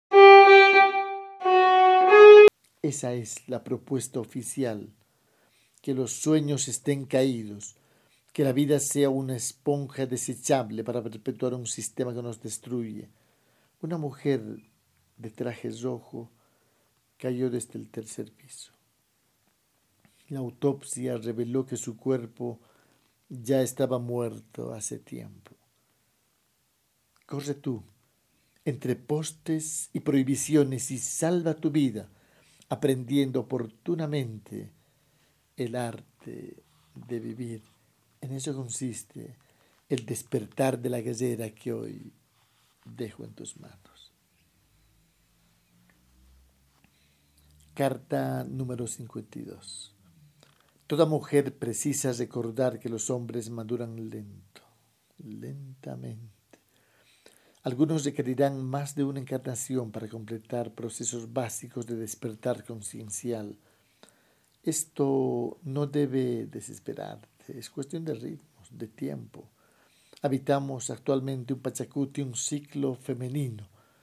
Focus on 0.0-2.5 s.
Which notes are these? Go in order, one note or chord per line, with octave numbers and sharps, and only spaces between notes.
G4
G4
F#4
G#4